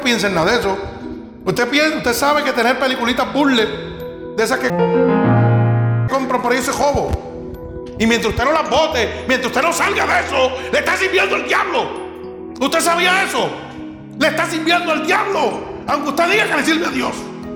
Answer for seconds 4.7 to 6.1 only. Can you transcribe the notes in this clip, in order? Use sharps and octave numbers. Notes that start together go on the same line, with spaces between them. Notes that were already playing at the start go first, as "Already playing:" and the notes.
Already playing: F3
A#4
C4
G#3
A#2